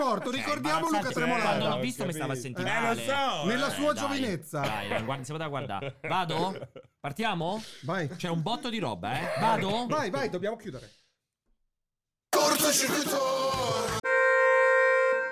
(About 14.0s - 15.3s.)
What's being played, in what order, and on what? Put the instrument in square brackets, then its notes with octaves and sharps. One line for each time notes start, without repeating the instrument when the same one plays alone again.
[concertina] A#4 C5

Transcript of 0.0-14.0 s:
morto, Cioè, ricordiamo. Luca Tremolata. Quando l'ho Ho visto mi stava a sentire Eh, lo so, Nella eh. sua dai, giovinezza. Dai, non guarda- si poteva guardare. Vado? Partiamo? Vai. C'è un botto di roba, eh. Vado? Vai, vai, dobbiamo chiudere. Cortocircuito